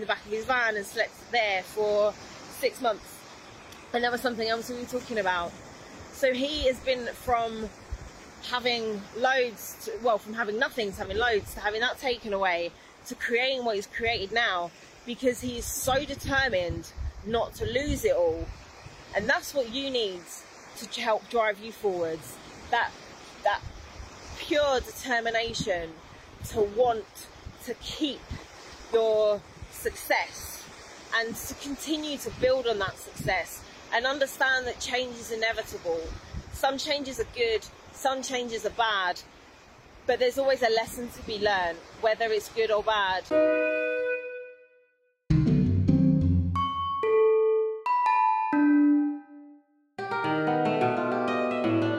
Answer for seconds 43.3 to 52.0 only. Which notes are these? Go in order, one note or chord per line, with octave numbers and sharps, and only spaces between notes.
D#4 B4
C2 D#3
D3 F#3 A3 B3
F#2
D#3 F#3 C4 C#4
F2
C#6
A4
B5
A5
D4
G4
A#4
D#3
B3
A3
B2
F4
G4
D#5
E5
A2
D4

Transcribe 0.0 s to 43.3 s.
the back of his van, and slept there for six months. And that was something else we were talking about. So he has been from having loads, to, well, from having nothing to having loads, to having that taken away, to creating what he's created now, because he is so determined not to lose it all. And that's what you need to help drive you forwards. That that pure determination to want to keep your success and to continue to build on that success and understand that change is inevitable. Some changes are good, some changes are bad, but there's always a lesson to be learned, whether it's good or bad.